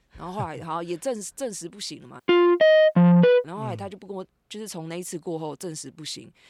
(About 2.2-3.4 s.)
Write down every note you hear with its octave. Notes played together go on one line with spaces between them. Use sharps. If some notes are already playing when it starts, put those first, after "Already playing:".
F4
D#5
F3
B4